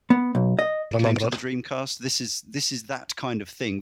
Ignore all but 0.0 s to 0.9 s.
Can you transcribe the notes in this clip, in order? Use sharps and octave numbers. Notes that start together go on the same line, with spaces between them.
B3
B1
D#5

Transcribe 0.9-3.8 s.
came remember to that. the Dreamcast. This is this is that kind of thing.